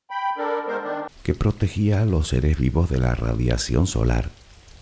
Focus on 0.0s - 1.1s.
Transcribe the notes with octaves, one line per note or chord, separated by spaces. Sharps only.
G5 B5
D4 A4 A#4
G#2 G#3 B3 A#4 C5
D#3 D4